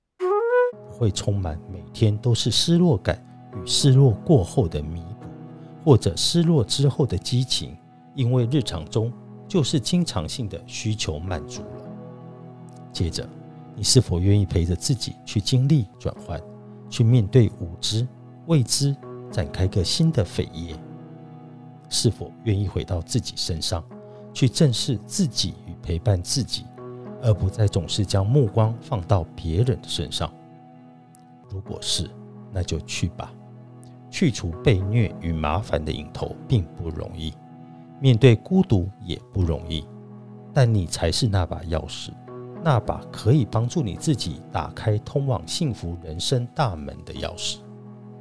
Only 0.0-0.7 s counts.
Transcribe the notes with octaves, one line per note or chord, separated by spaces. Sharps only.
F#4
G#4
A#4
B4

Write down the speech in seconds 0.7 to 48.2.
会充满每天都是失落感与失落过后的弥补，或者失落之后的激情，因为日常中。就是经常性的需求满足了。接着，你是否愿意陪着自己去经历转换，去面对无知、未知，展开个新的扉页？是否愿意回到自己身上，去正视自己与陪伴自己，而不再总是将目光放到别人的身上？如果是，那就去吧。去除被虐与麻烦的影头并不容易。面对孤独也不容易，但你才是那把钥匙，那把可以帮助你自己打开通往幸福人生大门的钥匙。